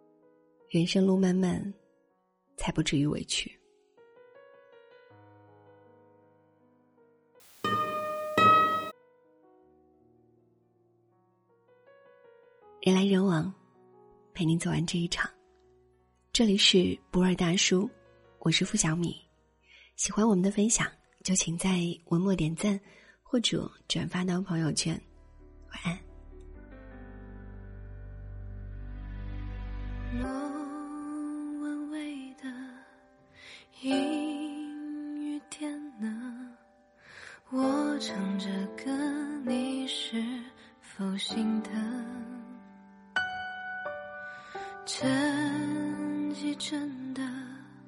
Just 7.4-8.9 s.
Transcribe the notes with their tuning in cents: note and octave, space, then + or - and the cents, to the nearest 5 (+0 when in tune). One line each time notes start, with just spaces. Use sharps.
D#5 -25
D#5 +45